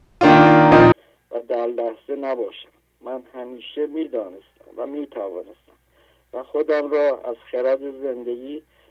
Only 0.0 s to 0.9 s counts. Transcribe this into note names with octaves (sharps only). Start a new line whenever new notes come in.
D#3 A#3 D4 F4
A#2 F3 C4 D#4